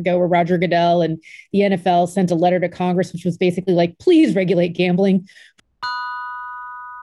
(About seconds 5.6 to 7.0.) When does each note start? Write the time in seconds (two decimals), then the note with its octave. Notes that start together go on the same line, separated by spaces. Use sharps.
5.83 B5 D#6 F#6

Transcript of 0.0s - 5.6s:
ago where Roger Goodell and the NFL sent a letter to Congress, which was basically like, "Please regulate gambling,